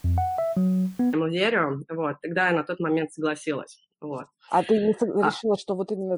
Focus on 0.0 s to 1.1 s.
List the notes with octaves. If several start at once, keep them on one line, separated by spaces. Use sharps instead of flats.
F2
F#5
E5
F#3
B3